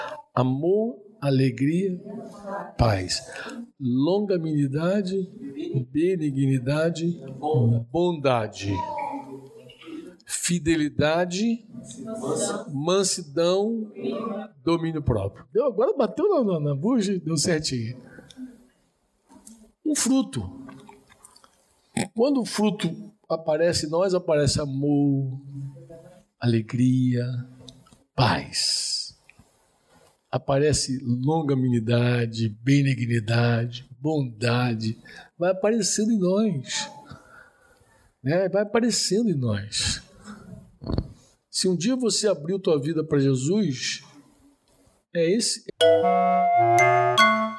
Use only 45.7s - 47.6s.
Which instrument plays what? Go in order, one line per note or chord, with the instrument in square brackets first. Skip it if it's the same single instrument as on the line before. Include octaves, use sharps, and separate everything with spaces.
[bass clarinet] G#2 [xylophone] B4 F#7 [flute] E5
[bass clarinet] F#3 [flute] F5
[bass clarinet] A#2
[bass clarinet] B2 [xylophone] C7
[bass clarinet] A3 [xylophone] C#6 F#6 C7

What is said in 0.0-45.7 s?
Amor, alegria, paz. Longanimidade, benignidade, bondade fidelidade, mansidão, domínio próprio. Deu, agora bateu na, na, na deu certinho. um fruto. Quando o fruto aparece em nós, aparece amor, alegria, paz. Aparece longanimidade, benignidade, bondade. Vai aparecendo em nós. Né? Vai aparecendo em nós. Se um dia você abriu tua vida para Jesus, é, esse,